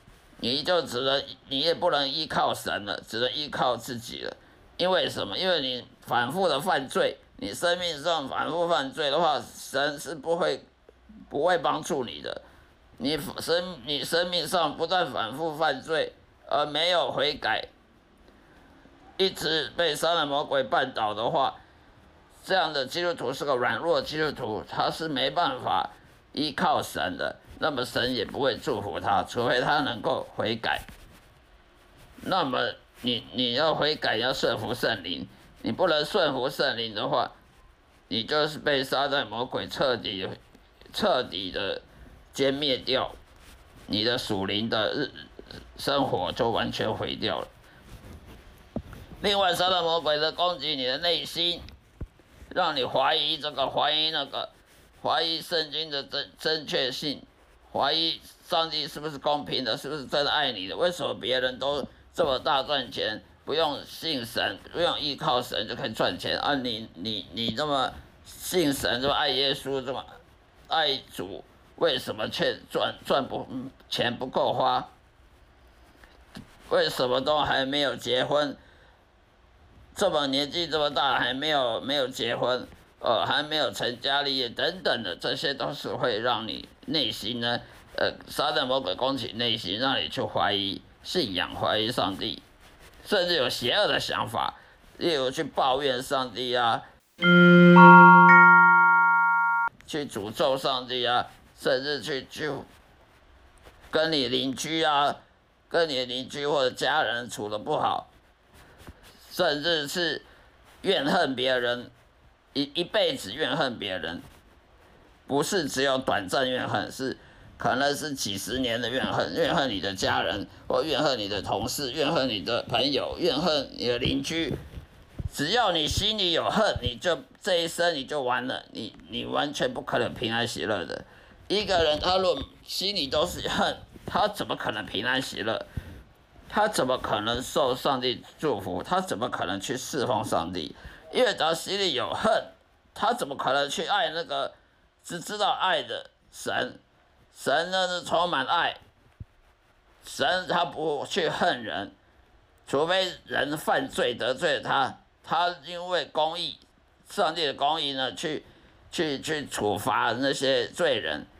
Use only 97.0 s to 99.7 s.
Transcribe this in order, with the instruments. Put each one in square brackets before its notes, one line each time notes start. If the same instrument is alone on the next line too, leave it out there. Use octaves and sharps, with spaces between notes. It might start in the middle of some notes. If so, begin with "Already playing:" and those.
[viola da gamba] F3 [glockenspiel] F6 C7 G7
[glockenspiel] A#5 C#6 F6
F6 A#6 C#7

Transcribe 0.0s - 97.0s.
你就只能，你也不能依靠神了，只能依靠自己了。因为什么？因为你反复的犯罪，你生命上反复犯罪的话，神是不会不会帮助你的。你生你生命上不断反复犯罪，而没有悔改，一直被撒旦魔鬼绊倒的话，这样的基督徒是个软弱基督徒，他是没办法依靠神的，那么神也不会祝福他，除非他能够悔改。那么你你要悔改，要顺服圣灵，你不能顺服圣灵的话，你就是被撒旦魔鬼彻底彻底的。歼灭掉你的属灵的日生活，就完全毁掉了。另外，撒旦魔鬼的攻击你的内心，让你怀疑这个，怀疑那个，怀疑圣经的真正确性，怀疑上帝是不是公平的，是不是真的爱你的？为什么别人都这么大赚钱，不用信神，不用依靠神就可以赚钱，而、啊、你你你这么信神，这么爱耶稣，这么爱主？为什么却赚赚不钱不够花？为什么都还没有结婚？这么年纪这么大还没有没有结婚，呃，还没有成家立业等等的，这些都是会让你内心呢，呃，撒旦魔鬼攻击内心，让你去怀疑信仰，怀疑上帝，甚至有邪恶的想法，例如去抱怨上帝啊，